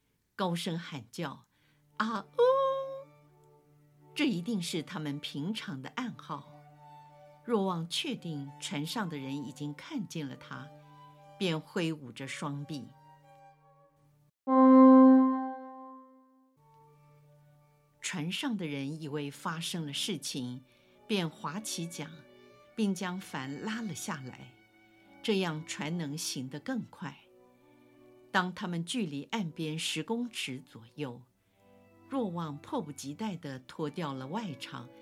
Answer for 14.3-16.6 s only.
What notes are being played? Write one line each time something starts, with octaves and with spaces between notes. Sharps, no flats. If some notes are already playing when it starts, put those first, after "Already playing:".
C4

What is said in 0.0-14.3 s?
高声喊叫：“啊呜！”这一定是他们平常的暗号。若望确定船上的人已经看见了他，便挥舞着双臂。